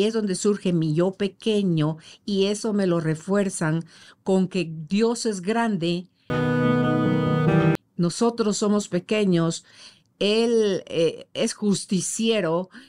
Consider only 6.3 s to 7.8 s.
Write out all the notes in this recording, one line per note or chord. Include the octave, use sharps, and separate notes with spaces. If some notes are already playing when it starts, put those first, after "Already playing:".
Already playing: B2 D#3 B3
D#4
A3
B3 D#4
D#3
D#3
E3 G3